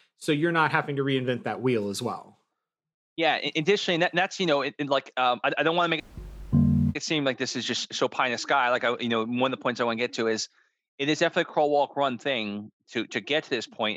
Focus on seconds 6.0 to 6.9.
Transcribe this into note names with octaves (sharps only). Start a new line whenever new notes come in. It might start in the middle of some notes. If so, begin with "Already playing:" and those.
G1
F2 D3 G3 A#3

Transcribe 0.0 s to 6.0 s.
so you're not having to reinvent that wheel as well yeah. Additionally, that, that's you know, it, it like um, I, I don't want to make